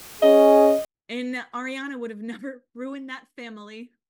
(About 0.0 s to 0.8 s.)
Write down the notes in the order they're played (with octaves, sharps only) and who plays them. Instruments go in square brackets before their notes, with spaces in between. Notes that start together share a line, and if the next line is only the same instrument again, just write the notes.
[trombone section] C#4 G#4 [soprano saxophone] D#5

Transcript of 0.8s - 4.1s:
And Ariana would have never ruined that family.